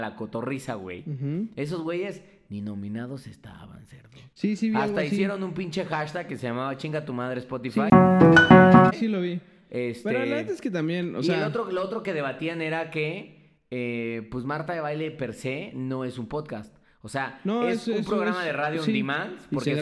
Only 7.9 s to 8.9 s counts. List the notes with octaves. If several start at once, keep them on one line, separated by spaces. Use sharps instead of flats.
F#3
E3
F#6
F#3
F#3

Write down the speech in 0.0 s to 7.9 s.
La Cotorriza, güey. Esos güeyes ni nominados estaban, cerdo. sí, sí, vi Hasta hicieron un pinche hashtag que se llamaba Chinga tu madre Spotify.